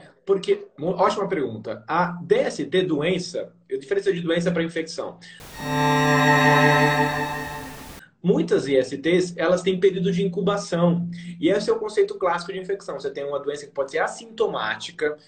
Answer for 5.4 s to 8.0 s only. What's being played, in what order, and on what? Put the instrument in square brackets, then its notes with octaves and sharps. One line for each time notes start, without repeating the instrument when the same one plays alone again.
[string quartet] D3 C4 A5 A#6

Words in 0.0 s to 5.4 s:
É Porque, ótima pergunta. A DST, doença, a diferença de doença para infecção.